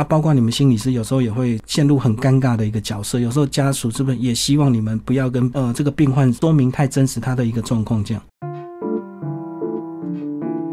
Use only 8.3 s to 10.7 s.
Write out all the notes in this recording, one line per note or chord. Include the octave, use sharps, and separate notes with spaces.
D3 F4
G3 A3 D4 F4 A4
D3 E3
E3 A3 D4 F4 A4
D3 F3
D3
E3 A#3 F4